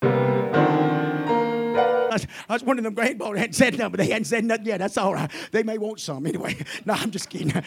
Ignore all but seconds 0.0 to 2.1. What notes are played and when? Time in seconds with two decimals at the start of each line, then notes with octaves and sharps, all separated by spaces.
0.02 C3 G3 A#3 B3
0.53 D3 D#3 F3 C4 D4
1.27 A#3 A#5
1.74 A#4 B4 D5 F5 F#5